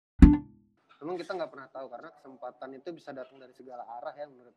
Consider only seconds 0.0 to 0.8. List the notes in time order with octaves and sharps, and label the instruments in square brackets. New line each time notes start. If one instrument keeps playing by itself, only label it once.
[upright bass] D4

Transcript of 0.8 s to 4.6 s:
memang kita nggak pernah tahu karena kesempatan itu bisa datang dari segala arah ya menurut